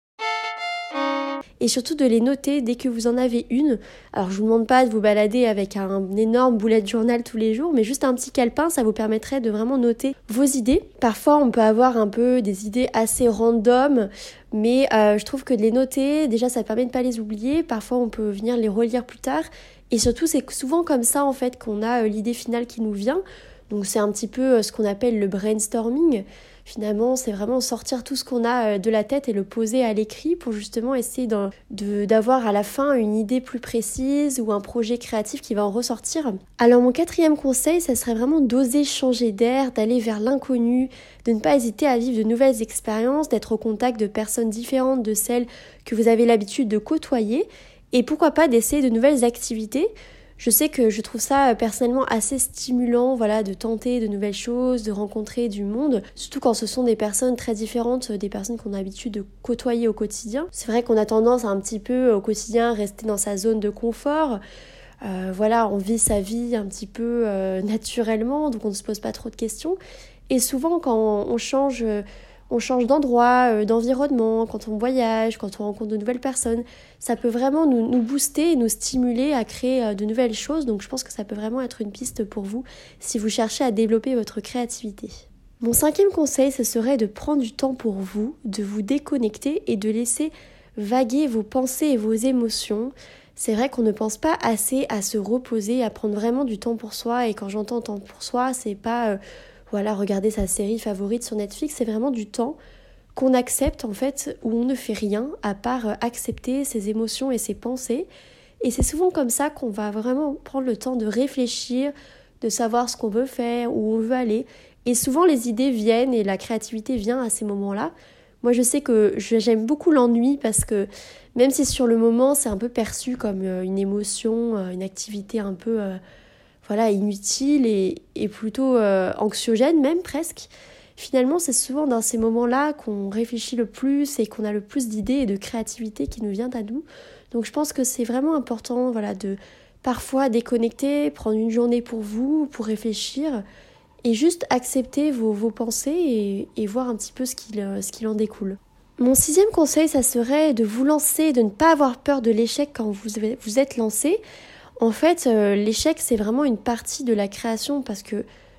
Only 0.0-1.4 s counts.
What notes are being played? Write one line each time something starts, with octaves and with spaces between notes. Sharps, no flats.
A4 F5
F5
C#4 D#4